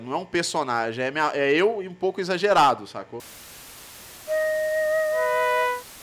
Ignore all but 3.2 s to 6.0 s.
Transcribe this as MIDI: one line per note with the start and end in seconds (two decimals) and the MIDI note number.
4.28 5.62 75
5.14 5.78 71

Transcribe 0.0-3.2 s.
Não é um personagem, é, minha- é eu e um pouco exagerado, sacou?